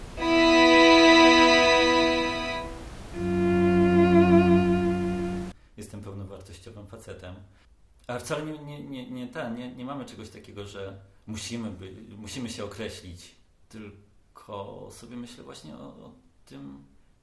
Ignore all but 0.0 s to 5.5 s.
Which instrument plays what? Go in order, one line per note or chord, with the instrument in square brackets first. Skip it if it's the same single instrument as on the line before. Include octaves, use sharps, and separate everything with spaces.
[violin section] B3 E4 D#6 B6
[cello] F#2 F4